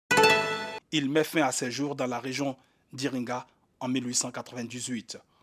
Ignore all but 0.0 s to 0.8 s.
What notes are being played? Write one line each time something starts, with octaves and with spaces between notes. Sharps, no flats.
B4
A4
A5
E5